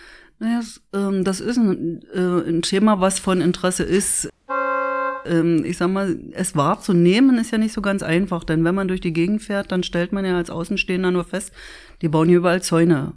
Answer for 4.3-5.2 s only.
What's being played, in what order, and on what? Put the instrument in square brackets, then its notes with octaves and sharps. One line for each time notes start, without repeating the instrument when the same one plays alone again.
[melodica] C#4 C5